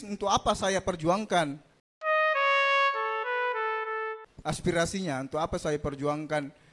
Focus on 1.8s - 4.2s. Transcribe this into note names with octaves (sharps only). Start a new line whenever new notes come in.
D#5
C#5
A4
B4
A4
A4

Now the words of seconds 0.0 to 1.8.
untuk apa saya perjuangkan